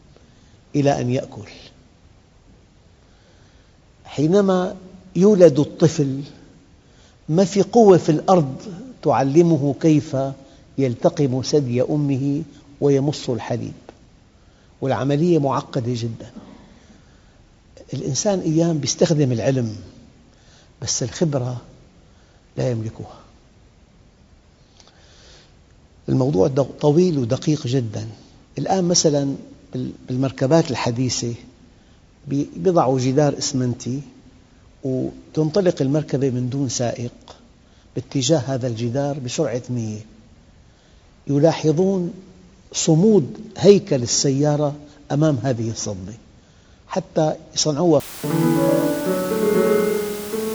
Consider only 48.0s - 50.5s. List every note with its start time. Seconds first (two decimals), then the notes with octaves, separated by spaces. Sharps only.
48.23 D3
48.30 E3
48.42 B3
48.56 C#4
48.68 D4
48.80 D4
49.06 F#3
49.31 A3
49.42 G#3
49.55 F#3
49.66 G#3
50.33 A3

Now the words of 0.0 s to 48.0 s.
إلى أن يأكل. حينما يولد الطفل ما في قوة في الأرض تعلمه كيف يلتقم ثدي أمه ويمص الحليب. والعملية معقدة جدا. الإنسان أيام يستخدم العلم بس الخبرة لا يملكها. الموضوع طويل ودقيق جدا. الآن مثلا بالمركبات الحديثة يضعوا جدار إسمنتي. وتنطلق المركبة من دون سائق باتجاه هذا الجدار بسرعة مية. يلاحظون صمود هيكل السيارة أمام هذه الصدمة حتى يصنعوها